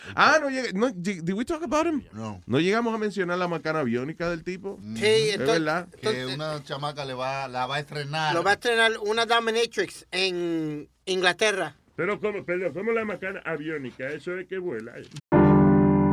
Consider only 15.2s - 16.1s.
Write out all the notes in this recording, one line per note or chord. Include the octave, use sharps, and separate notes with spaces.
E2 D3 G3 D4 F4